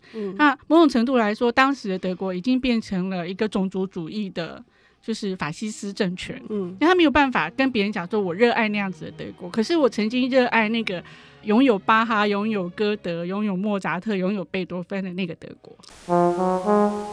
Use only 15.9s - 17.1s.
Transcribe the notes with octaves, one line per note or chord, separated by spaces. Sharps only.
F3
F#3
G#3